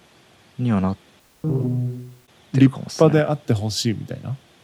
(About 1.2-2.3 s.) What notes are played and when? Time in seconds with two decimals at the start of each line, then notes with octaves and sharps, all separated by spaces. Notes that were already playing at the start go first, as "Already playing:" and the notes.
1.44 D#3
1.49 C3
1.55 D3
1.60 B2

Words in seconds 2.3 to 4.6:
てる立かもしれない。派であってほしいみたいな？